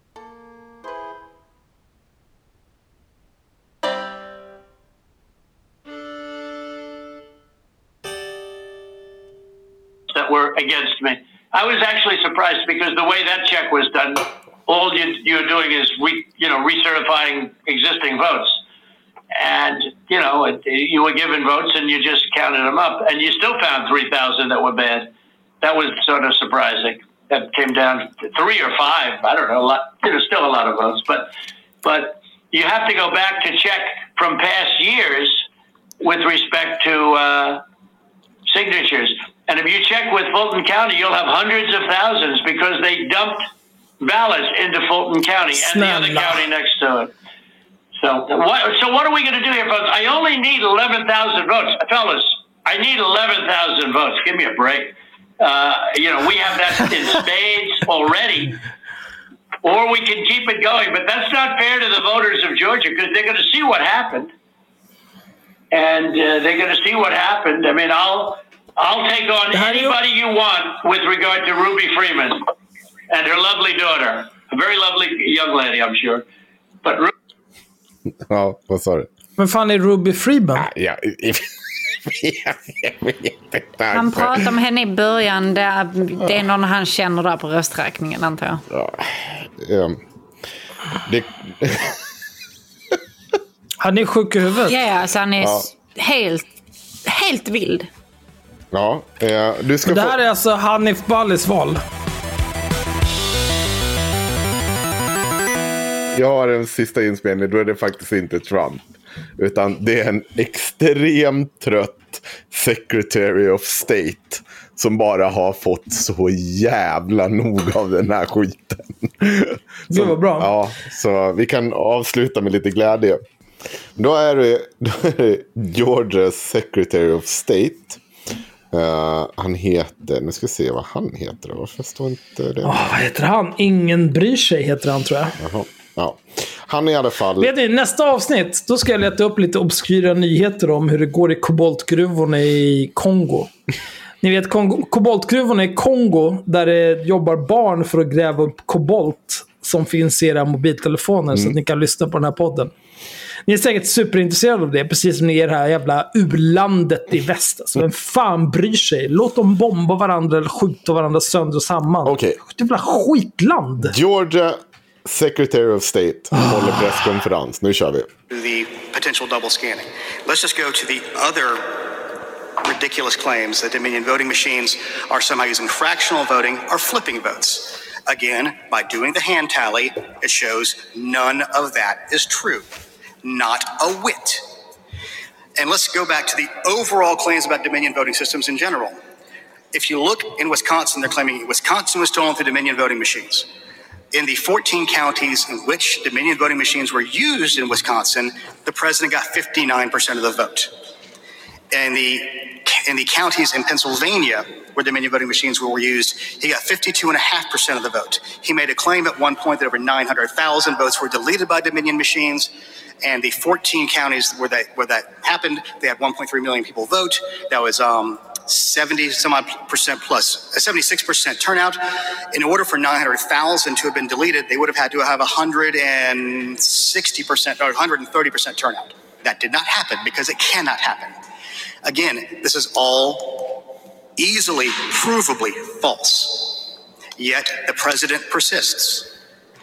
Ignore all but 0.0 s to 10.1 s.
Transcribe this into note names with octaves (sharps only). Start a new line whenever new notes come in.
A#3 A4
E4 G#4 B4 C5
G3 C4 G4 D5 E5
D4 A4
G4 A4 D5 D#5 F#5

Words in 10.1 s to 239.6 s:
that were against me. I was actually surprised because the way that check was done, all you, you're doing is re, you know recertifying existing votes, and you know it, you were given votes and you just counted them up, and you still found three thousand that were bad. That was sort of surprising. That came down to three or five. I don't know. A lot, you know, still a lot of votes, but but you have to go back to check from past years with respect to uh, signatures. And if you check with Fulton County, you'll have hundreds of thousands because they dumped ballots into Fulton County and the other county next to it. So what, so what are we going to do here, folks? I only need 11,000 votes. Fellas, I need 11,000 votes. Give me a break. Uh, you know, we have that in spades already. Or we can keep it going. But that's not fair to the voters of Georgia because they're going to see what happened. And uh, they're going to see what happened. I mean, I'll I'll take on anybody you want with regard to Ruby Freeman and her lovely daughter. A very lovely young lady, I'm sure. But Ru- Ja, vad sa du? Men fan är Ruby Freeman? Ja, vet inte. Han pratar med henne i början. Det är, det är någon han känner där på rösträkningen antar jag. Ehm, det, Han är sjuk i huvudet. Ja, ja, alltså han är Ja. helt, helt vild. Ja, eh, du ska Det få... här är alltså Hanif Balis val. Jag har en sista inspelning, då är det faktiskt inte Trump. Utan det är en extremt trött Secretary of State. Som bara har fått så jävla nog av den här skiten. Gud vad bra. Ja, så vi kan avsluta med lite glädje. Då är det, då är det Georgias Secretary of State. Eh, han heter, nu ska vi se vad han heter. Varför står inte det? Åh, vad heter han? Ingen bryr sig heter han tror jag. Jaha, ja. Han är i alla fall... Vet ni, nästa avsnitt, då ska jag leta upp lite obskyra nyheter om hur det går i koboltgruvorna i Kongo. Ni vet Kongo, koboltgruvorna i Kongo, där det jobbar barn för att gräva upp kobolt som finns i era mobiltelefoner så att ni kan lyssna på den här podden. Ni är säkert superintresserade av det, precis som ni är det här jävla u-landet i väst. Alltså, vem fan bryr sig? Låt dem bomba varandra eller skjuta varandra sönder och samman. Är jävla skitland! Georgia Secretary of State håller presskonferens. Nu kör vi. the potential double scanning. Let's just go to the other ridiculous claims that Dominion voting machines are somehow using fractional voting or flipping votes. Again, by doing the hand tally, it shows none of that is true. Not a whit. And let's go back to the overall claims about Dominion voting systems in general. If you look in Wisconsin, they're claiming Wisconsin was stolen through Dominion voting machines. In the 14 counties in which Dominion voting machines were used in Wisconsin, the president got 59% of the vote. In the in the counties in Pennsylvania where Dominion voting machines were used, he got 52.5% of the vote. He made a claim at one point that over 900,000 votes were deleted by Dominion machines. And the 14 counties where that, where that happened, they had 1.3 million people vote. That was um, 70 some odd percent plus, a 76% turnout. In order for 900,000 to have been deleted, they would have had to have 160% or 130% turnout. That did not happen because it cannot happen. Again, this is all easily provably false. Yet the president persists.